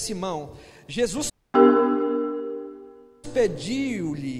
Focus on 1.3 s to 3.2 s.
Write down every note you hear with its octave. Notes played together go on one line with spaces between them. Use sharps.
B3 D4 G4 A#4